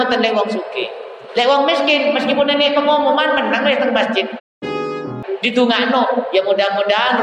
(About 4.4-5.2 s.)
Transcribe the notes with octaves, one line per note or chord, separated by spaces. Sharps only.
D#2 D#3 F#3 B3 D4 G#4
B2 G#3 C#4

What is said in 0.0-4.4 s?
ngoten nek wong sugih. Lek wong miskin meskipun ini pengumuman menang wis teng masjid